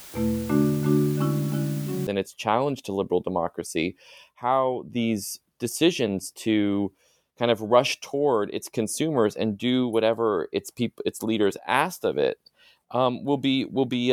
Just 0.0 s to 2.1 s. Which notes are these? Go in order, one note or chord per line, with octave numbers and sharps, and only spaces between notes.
E2 B2 A3 E4
D3 A3 D4 F#4
D3 A3 D4 F#4
D3 G#3 C#4 E4
D3 G#3 C#4 E4
C#3 F#3 C#4 F#4